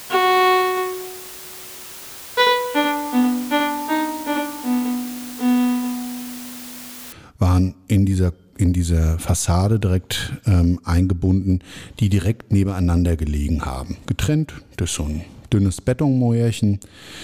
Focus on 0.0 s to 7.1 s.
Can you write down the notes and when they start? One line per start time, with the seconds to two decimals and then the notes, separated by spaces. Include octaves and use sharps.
0.11 F#4
2.38 B4
2.75 D4
3.13 B3
3.51 D4
3.89 D#4
4.27 D4
4.64 B3
5.40 B3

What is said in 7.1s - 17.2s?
waren in dieser, in dieser Fassade direkt ähm, eingebunden, die direkt nebeneinander gelegen haben. Getrennt durch so ein dünnes Betonmäuerchen.